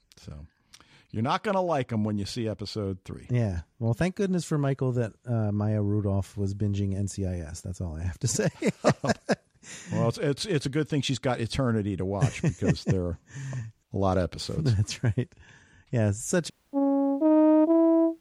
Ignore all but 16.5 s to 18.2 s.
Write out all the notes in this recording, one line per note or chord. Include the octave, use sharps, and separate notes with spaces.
C#4
D#4
E4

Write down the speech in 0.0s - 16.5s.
So you're not going to like him when you see episode three. Yeah. Well, thank goodness for Michael that uh, Maya Rudolph was binging NCIS. That's all I have to say. well, it's, it's it's a good thing she's got Eternity to watch because there a lot of episodes. That's right. Yeah, it's such